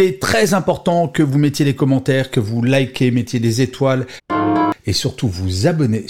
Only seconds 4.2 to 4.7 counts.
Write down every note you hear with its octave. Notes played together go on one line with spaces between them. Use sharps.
G#2 F3 A3 F4
E4